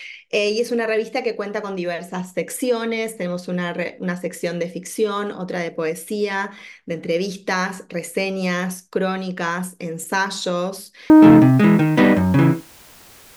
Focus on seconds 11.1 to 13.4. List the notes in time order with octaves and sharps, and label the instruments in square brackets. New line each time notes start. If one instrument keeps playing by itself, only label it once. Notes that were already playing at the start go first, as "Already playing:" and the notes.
Already playing: [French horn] D#4
[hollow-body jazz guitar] C#3 F3 A3
C3
E3 G#3
D#3
G3 B3 D#4
F#2
C#3 E3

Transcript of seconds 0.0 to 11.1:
Eh, y es una revista que cuenta con diversas secciones. Tenemos una, una sección de ficción, otra de poesía, de entrevistas, reseñas, crónicas, ensayos.